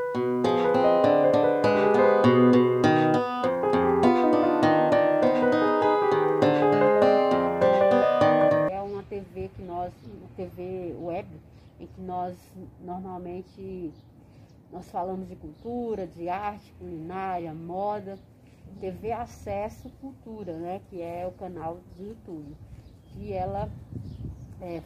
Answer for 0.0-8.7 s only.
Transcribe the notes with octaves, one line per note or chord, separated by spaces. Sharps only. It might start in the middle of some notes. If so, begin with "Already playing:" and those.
Already playing: B4
B2
F3 G#4
B4
C4
D#5
D3 D5
C5
D3
B4
G#3 B4
G4
G#4
B3 C5
B4
B2
B2
D#3
B3
F2 C5
G#4
F2
G4
B3 F4
D#4
D4
F4
D#3 D#5
D#3 D5
B3 C5
B4
D#4
G#4
G#4 B4
G4
D#3
D3 C5
G#4
G#3
C5
D#5
C4 D5
F2
G3 C5
D5
B3
D#5
D#3 D5
D5
D#3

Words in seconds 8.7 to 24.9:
é uma TV que nós, uma TV web, em que nós normalmente nós falamos de cultura, de arte, culinária, moda. TV Acesso Cultura, né, que é o canal do YouTube. Que ela é,